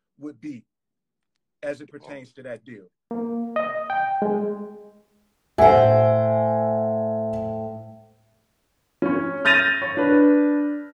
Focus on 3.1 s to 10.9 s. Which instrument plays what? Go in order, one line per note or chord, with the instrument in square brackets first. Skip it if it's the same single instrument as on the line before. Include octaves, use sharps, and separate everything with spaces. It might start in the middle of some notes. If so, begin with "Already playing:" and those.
[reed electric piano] A#3
D#5
G5
G#3
[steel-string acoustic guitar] A2 C5 [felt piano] E5 F#5 G#5
[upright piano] C#4 C#5
F6 G6 A6 A#6 D#7 F7
C#5
D4 B4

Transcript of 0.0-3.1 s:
would be as it pertains to that deal.